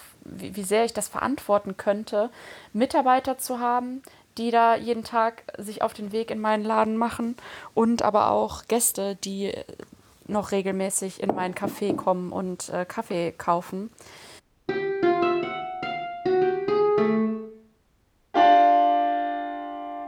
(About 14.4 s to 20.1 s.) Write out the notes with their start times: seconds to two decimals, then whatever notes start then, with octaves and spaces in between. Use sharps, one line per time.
14.69 G4
15.03 F4
15.22 E5
15.43 F#5
15.83 F5
16.26 F#4
16.42 G4
16.68 G#4
16.98 A3
18.34 D4 F4 G4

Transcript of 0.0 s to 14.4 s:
wie, wie sehr ich das verantworten könnte, Mitarbeiter zu haben, die da jeden Tag sich auf den Weg in meinen Laden machen und aber auch Gäste, die noch regelmäßig in mein Café kommen und äh, Kaffee kaufen.